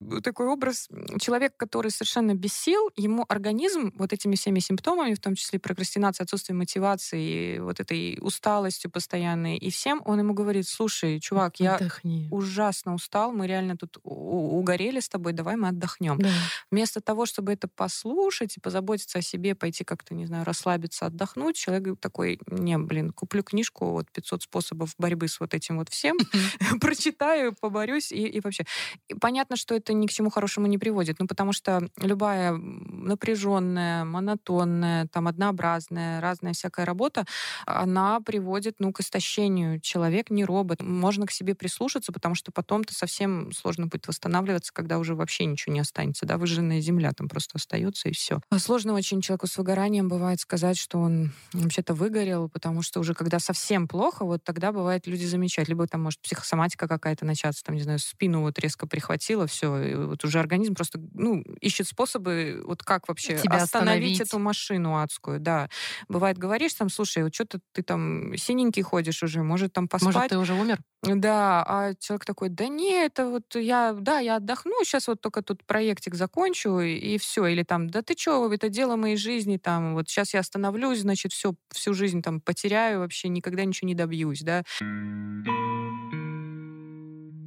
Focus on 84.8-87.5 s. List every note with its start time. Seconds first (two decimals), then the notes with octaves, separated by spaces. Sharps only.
84.81 G#2
85.46 A#2 A#3 B5
86.13 D#3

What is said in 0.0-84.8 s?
такой образ человека, который совершенно без сил, ему организм вот этими всеми симптомами, в том числе прокрастинация, отсутствие мотивации, вот этой усталостью постоянной, и всем он ему говорит, слушай, чувак, я ужасно устал, мы реально тут угорели с тобой, давай мы отдохнем. Да. Вместо того, чтобы это послушать и позаботиться о себе, пойти как-то, не знаю, расслабиться, отдохнуть, человек такой, не, блин, куплю книжку, вот 500 способов борьбы с вот этим вот всем, прочитаю, поборюсь и, и вообще. И понятно, что это ни к чему хорошему не приводит, ну, потому что любая напряженная, монотонная, там, однообразная, разная всякая работа, она приводит, ну, к истощению. Человек не робот. Можно к себе прислушаться, потому что потом-то совсем сложно будет восстанавливаться, когда уже вообще ничего не останется, да, выжженная земля там просто остается и все. Сложно очень человеку с выгоранием бывает сказать, что он вообще-то выгорел, потому что уже когда совсем плохо, вот тогда бывает люди замечают, либо там может психосоматика какая-то начаться, там, не знаю, спину вот резко прихватило, все, и вот уже организм просто, ну, ищет способы, вот как вообще Тебя остановить остановить. эту машину адскую, да. Бывает, говоришь там, слушай, вот что-то ты там синенький ходишь уже, может там поспать, Может, ты уже умер? Да, а человек такой, да не, это вот я, да, я отдохну, сейчас вот только тут проектик закончу, и, все. Или там, да ты что, это дело моей жизни, там, вот сейчас я остановлюсь, значит, все, всю жизнь там потеряю, вообще никогда ничего не добьюсь, да.